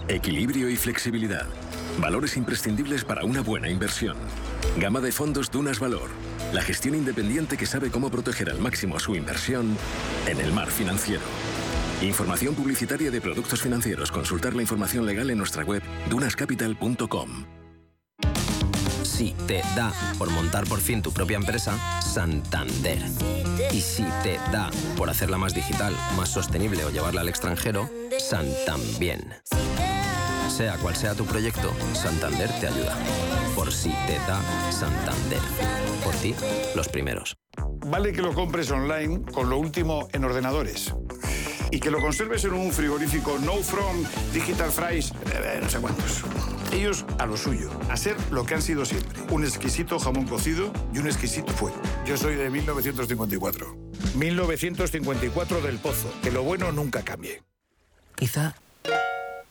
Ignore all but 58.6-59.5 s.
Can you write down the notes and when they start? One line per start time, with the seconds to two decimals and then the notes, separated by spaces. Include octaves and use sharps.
58.85 C#5
58.88 A#4
58.91 F5
58.94 F#5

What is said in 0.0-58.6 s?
equilibrio y flexibilidad. Valores imprescindibles para una buena inversión. Gama de fondos Dunas Valor la gestión independiente que sabe cómo proteger al máximo su inversión en el mar financiero. Información publicitaria de productos financieros. Consultar la información legal en nuestra web dunascapital.com. Si te da por montar por fin tu propia empresa, Santander. Y si te da por hacerla más digital, más sostenible o llevarla al extranjero, Santambién. Sea cual sea tu proyecto, Santander te ayuda. Por si te da Santander. Por ti, los primeros. Vale que lo compres online con lo último en ordenadores. Y que lo conserves en un frigorífico No From, Digital Fries, eh, no sé cuántos. Ellos a lo suyo, a ser lo que han sido siempre. Un exquisito jamón cocido y un exquisito fuego. Yo soy de 1954. 1954 del Pozo. Que lo bueno nunca cambie. Quizá